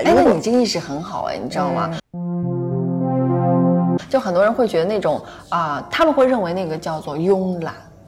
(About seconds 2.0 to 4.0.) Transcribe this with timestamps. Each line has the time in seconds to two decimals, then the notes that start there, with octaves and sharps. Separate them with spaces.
2.14 F3
2.43 C3
2.71 C3
3.01 C4
3.30 F3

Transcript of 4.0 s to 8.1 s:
就很多人会觉得那种啊，他们会认为那个叫做慵懒